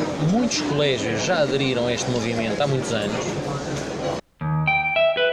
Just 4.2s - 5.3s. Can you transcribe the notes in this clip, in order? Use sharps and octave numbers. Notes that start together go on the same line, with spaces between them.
D#2
G5
E5
B4